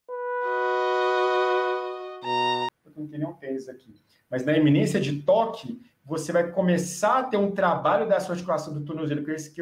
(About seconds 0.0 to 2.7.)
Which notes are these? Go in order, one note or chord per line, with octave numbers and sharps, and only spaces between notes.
B4
F#4 D#5
B2 A#5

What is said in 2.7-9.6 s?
eu não tenho nenhum tênis aqui, mas na eminência de toque, você vai começar a ter um trabalho da sua articulação do tornozelo, que eu, que